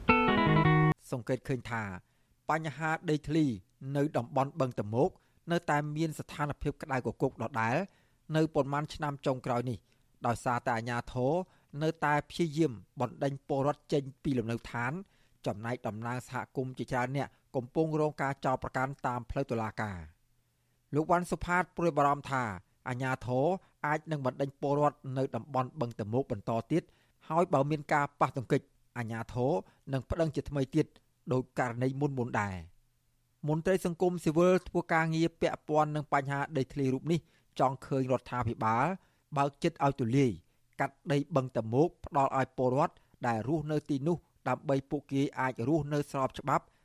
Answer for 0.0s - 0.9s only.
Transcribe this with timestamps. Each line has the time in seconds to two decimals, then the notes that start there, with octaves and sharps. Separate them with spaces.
0.09 B3 A4
0.28 G#3 F#4
0.37 E4
0.46 D#3 F#4
0.56 E4
0.65 D#3 F#4